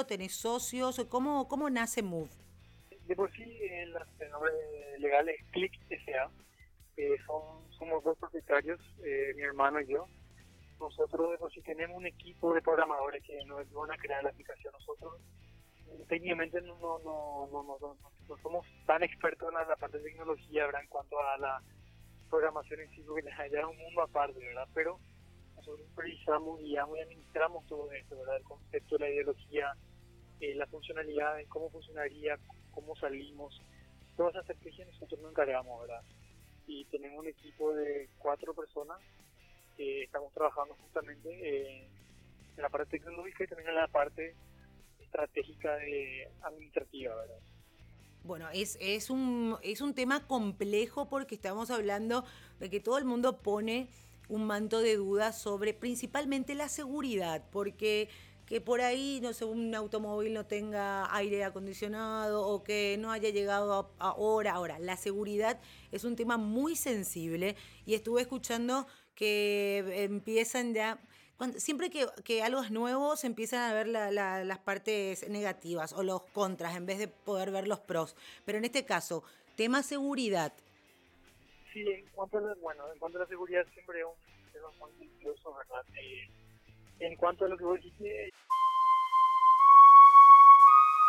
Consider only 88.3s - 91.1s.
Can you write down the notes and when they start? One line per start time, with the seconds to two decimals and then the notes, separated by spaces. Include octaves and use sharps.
88.50 C6
89.59 C#6
90.59 C#6
90.67 D#6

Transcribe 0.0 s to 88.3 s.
¿Tenés socios? ¿Cómo, cómo nace Move? de por sí el, nombre legal es Click S.A. Eh, son, somos dos propietarios, eh, mi hermano y yo. Nosotros sí tenemos un equipo de programadores que nos van a crear la aplicación. Nosotros técnicamente no, no, no, no, no somos tan expertos en la, parte de tecnología ¿verdad? en cuanto a la programación en sí, porque allá es un mundo aparte, ¿verdad? Pero nosotros precisamos, guiamos y administramos todo esto, ¿verdad? El concepto, la ideología, eh, la funcionalidad, cómo funcionaría, cómo salimos, todas esas estrategias nosotros nos encargamos, ¿verdad? Y tenemos un equipo de cuatro personas que estamos trabajando justamente en la parte tecnológica y también en la parte estratégica de administrativa, ¿verdad? Bueno, es, es, un, es un tema complejo porque estamos hablando de que todo el mundo pone un manto de dudas sobre principalmente la seguridad, porque que por ahí, no sé, un automóvil no tenga aire acondicionado o que no haya llegado ahora. Ahora, la seguridad es un tema muy sensible y estuve escuchando que empiezan ya... Siempre que, algo es nuevo, se empiezan a ver las partes negativas o los contras en vez de poder ver los pros. Pero en este caso, tema seguridad. Sí, en cuanto a la, bueno, en cuanto a la seguridad siempre es un tema muy ¿verdad? Eh, en cuanto a lo que vos dijiste,